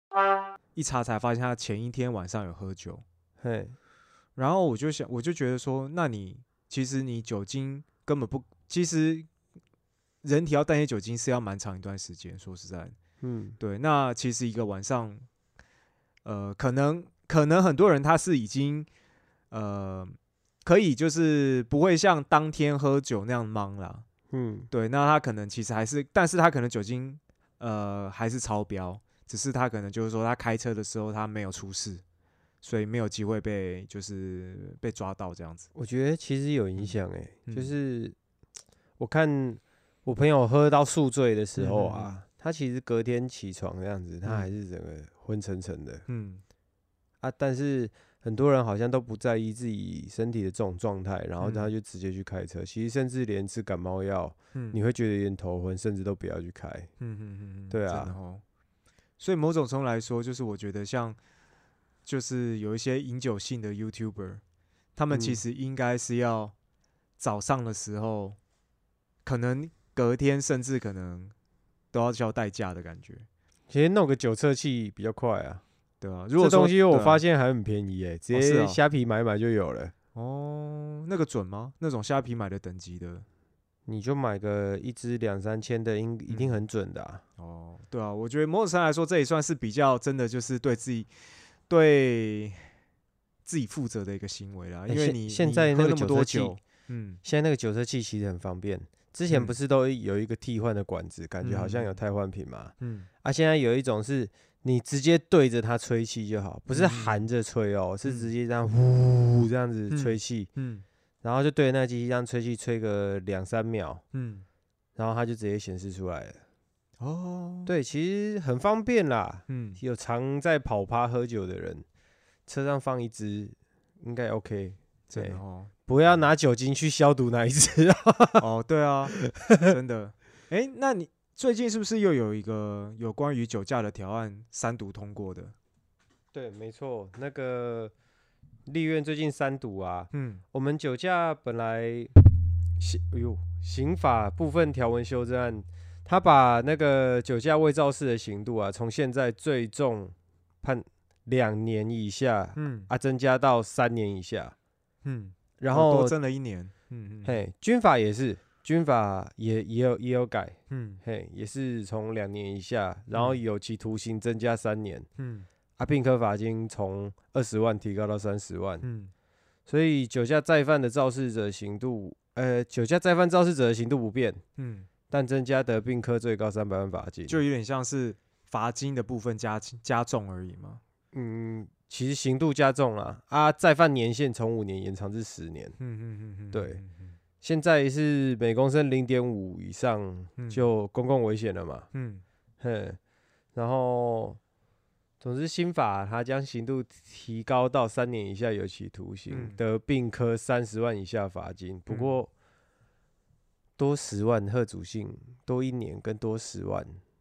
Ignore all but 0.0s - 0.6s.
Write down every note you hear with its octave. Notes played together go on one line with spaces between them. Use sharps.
G3 G4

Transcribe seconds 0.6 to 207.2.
一查才发现他前一天晚上有喝酒。嘿，然后我就想，我就觉得说，那你其实你酒精根本不，其实人体要代谢酒精是要蛮长一段时间。说实在，嗯，对，那其实一个晚上。呃，可能可能很多人他是已经呃，可以就是不会像当天喝酒那样忙了，嗯，对，那他可能其实还是，但是他可能酒精呃还是超标，只是他可能就是说他开车的时候他没有出事，所以没有机会被就是被抓到这样子。我觉得其实有影响诶，就是我看我朋友喝到宿醉的时候啊，他其实隔天起床这样子，他还是整个。昏沉沉的。嗯，啊，但是很多人好像都不在意自己身体的这种状态，然后他就直接去开车。其实甚至连吃感冒药，嗯，你会觉得有点头昏，甚至都不要去开。嗯嗯嗯嗯，对啊。所以某种程度来说，就是我觉得像，就是有一些饮酒性的 YouTuber，他们其实应该是要早上的时候，可能隔天甚至可能都要交代驾的感觉。其实弄个酒测器比较快啊，对啊。这东西我发现还很便宜诶，直接虾皮买买就有了。哦，那个准吗？那种虾皮买的等级的？你就买个一只两三千的，应一定很准的啊。哦，对啊，我觉得某种程度来说，这也算是比较真的，就是对自己对自己负责的一个行为啦。因为你现在那个酒测器，嗯，现在那个酒色器其实很方便。之前不是都有一个替换的管子，感觉好像有替换品嘛。嗯，啊，现在有一种是你直接对着它吹气就好，不是含着吹哦，是直接这样呼这样子吹气。嗯。然后就对着那机器这样吹气，吹个两三秒，嗯，然后它就直接显示出来了。哦，对，其实很方便啦。嗯，有常在跑趴喝酒的人，车上放一支 应该 OK。对哦，不要拿酒精去消毒那一支。哦，对啊，真的。哎，那你最近是不是又有一个有关于酒驾的条案三读通过的？对，没错，那个。立院最近三读啊，嗯，我们酒驾本来刑，哎呦，刑法部分条文修正案，他把那个酒驾未肇事的刑度啊，从现在最重判两年以下，嗯，啊，增加到三年以下，嗯，然后多增了一年，嗯嗯，嘿，军法也是，军法也也有也有改，嗯，嘿，也是从两年以下，然后有期徒刑增加三年，嗯。啊并科罚金从二十万提高到三十万，嗯，所以酒驾再犯的肇事者刑度，呃，酒驾再犯肇事者的刑度不变，嗯，但增加得并科最高三百万罚金，就有点像是罚金的部分加加重而已嘛，嗯，其实刑度加重了，啊，再犯年限从五年延长至十年，嗯嗯嗯嗯，对，现在是每公升零点五以上就公共危险了嘛，嗯，嘿，然后。总之，新法它将刑度提高到三年以下有期徒刑，得并科三十万以下罚金。不过多十万贺主性多一年跟多十万。